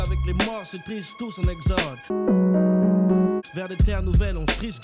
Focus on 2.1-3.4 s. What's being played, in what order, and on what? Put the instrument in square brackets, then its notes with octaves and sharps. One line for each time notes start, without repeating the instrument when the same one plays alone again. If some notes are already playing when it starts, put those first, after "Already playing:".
Already playing: [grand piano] G#3 D#4 F#4
[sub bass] F#3 [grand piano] B4
[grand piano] D#4
G#3
F#4